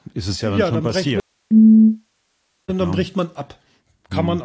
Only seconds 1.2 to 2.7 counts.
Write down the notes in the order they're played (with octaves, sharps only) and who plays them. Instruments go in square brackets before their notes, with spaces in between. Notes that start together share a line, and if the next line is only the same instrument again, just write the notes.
[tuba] A3